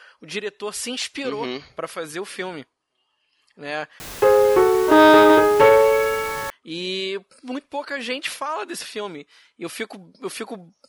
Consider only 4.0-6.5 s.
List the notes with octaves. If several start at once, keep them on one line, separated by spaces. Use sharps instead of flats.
G#4 C5
F#4 A4
D#4 G#4
G#4
G#4
A4 C#5